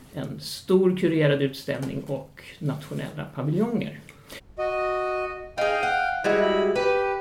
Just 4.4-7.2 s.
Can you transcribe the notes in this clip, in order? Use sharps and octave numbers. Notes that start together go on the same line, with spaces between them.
F#4 D#5
D#4 G#4 F5 G5
F#5
G3 G#3 E4 F#4
E4 B5
G4 B4